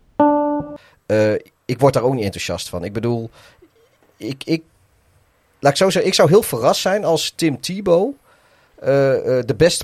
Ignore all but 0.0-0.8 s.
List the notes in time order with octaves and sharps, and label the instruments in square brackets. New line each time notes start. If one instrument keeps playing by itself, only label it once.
[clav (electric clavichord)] D4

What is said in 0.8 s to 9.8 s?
eh, ik word daar ook niet enthousiast van. Ik bedoel, ik, ik, laat ik zo zeggen, ik zou heel verrast zijn als Tim eh, eh, de beste